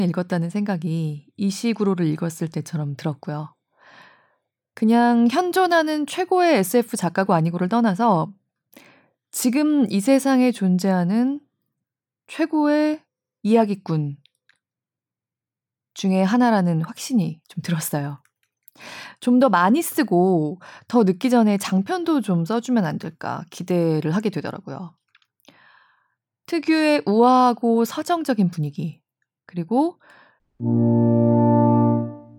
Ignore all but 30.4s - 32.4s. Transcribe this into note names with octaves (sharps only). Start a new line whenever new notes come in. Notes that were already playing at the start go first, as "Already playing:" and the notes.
A#2 D4